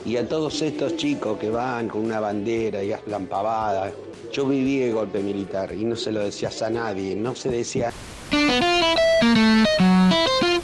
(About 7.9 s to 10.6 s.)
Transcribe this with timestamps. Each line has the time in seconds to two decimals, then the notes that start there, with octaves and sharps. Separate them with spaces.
8.33 D4
8.48 B3
8.62 F4
8.82 E4
8.98 E5
9.22 A#3
9.36 A3
9.65 D#5
9.80 F#3
10.11 E4
10.27 C5
10.43 F4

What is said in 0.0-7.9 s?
Y a todos estos chicos que van con una bandera y hacen pavadas, yo viví el golpe militar y no se lo decías a nadie, no se decía